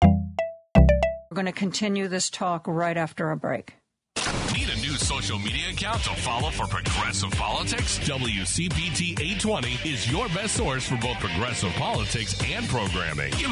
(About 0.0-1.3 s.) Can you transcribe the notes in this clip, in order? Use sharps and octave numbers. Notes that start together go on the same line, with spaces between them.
F2 E3 G3 F5
E5
C2 C3 E3 G3 E5
D5
E5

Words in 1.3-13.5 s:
going to continue this talk right after a break. Need a new social media account to follow for progressive politics? WCPT 820 is your best source for both progressive politics and programming. Give